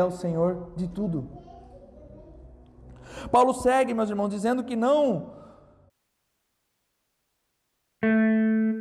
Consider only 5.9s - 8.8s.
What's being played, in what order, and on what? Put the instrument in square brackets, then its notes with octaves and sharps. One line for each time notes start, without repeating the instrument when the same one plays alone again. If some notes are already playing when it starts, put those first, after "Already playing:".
[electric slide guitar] A3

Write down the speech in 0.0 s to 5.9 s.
o Senhor de tudo. Paulo segue, meus irmãos, dizendo que não